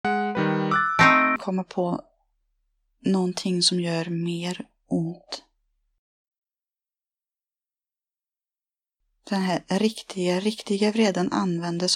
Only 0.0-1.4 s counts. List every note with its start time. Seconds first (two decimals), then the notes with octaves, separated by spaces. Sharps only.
0.04 G#3 F#5
0.35 D#3 G3 B4
0.71 D6 E6 F#6 A6
0.99 A3 C4 D#4 E6 A#6 D7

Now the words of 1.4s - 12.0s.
komma på någonting som gör mer ont. Den här riktiga, riktiga vreden användes